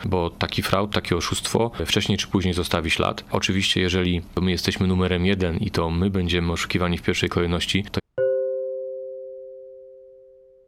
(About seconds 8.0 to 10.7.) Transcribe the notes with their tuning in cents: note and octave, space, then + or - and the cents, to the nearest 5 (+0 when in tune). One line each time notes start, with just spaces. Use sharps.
G4 -5 C5 +0